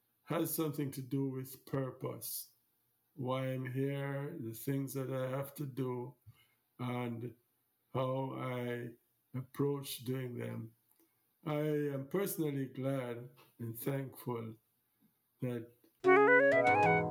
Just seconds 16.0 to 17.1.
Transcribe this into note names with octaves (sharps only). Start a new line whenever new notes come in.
C#3 F#4
G#4
B4
C#5
B2 E5
G#2 F#5
G#5
E2 F#5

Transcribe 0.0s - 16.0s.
has something to do with purpose why I'm here, the things that I have to do, and how I approach doing them. I am personally glad and thankful that